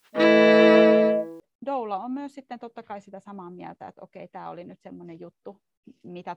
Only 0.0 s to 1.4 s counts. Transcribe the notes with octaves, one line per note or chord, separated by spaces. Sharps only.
E3 A3 E4 D#5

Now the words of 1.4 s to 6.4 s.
doula on myös sitten totta kai sitä samaa mieltä, että okei, tämä oli nyt semmoinen juttu, mitä